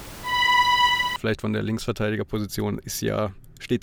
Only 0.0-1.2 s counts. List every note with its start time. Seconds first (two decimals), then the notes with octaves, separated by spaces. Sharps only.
0.22 B5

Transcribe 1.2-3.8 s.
vielleicht von der Linksverteidigerposition, ist ja, steht